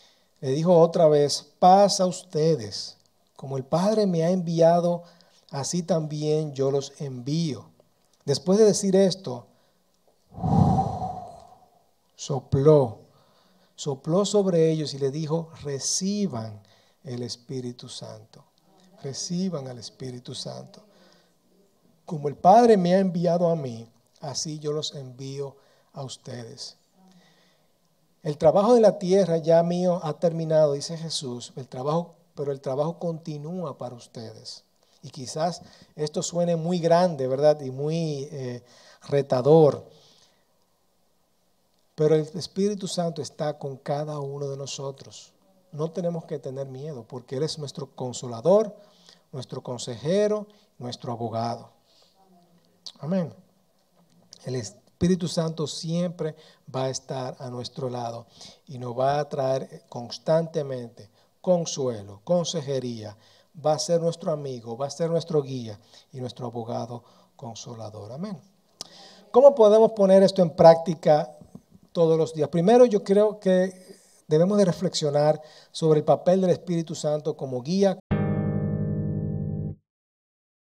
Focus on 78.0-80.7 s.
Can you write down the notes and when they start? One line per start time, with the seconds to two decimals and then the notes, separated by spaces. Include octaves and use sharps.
78.11 F#1 G#2 D#3 G3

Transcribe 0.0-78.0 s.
le dijo otra vez, paz a ustedes, como el Padre me ha enviado, así también yo los envío. Después de decir esto, sopló, sopló sobre ellos y le dijo, reciban el Espíritu Santo, reciban al Espíritu Santo como el Padre me ha enviado a mí, así yo los envío a ustedes. El trabajo de la tierra ya mío ha terminado, dice Jesús, el trabajo, pero el trabajo continúa para ustedes. Y quizás esto suene muy grande, ¿verdad? Y muy eh, retador. Pero el Espíritu Santo está con cada uno de nosotros. No tenemos que tener miedo porque Él es nuestro consolador, nuestro consejero, nuestro abogado. Amén. El Espíritu Santo siempre va a estar a nuestro lado y nos va a traer constantemente consuelo, consejería. Va a ser nuestro amigo, va a ser nuestro guía y nuestro abogado consolador. Amén. ¿Cómo podemos poner esto en práctica todos los días? Primero yo creo que debemos de reflexionar sobre el papel del Espíritu Santo como guía,